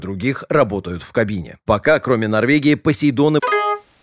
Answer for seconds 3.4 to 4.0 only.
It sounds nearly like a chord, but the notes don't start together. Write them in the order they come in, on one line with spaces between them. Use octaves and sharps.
B4 D#5 G#4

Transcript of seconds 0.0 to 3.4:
других работают в кабине. Пока, кроме Норвегии, «Посейдоны»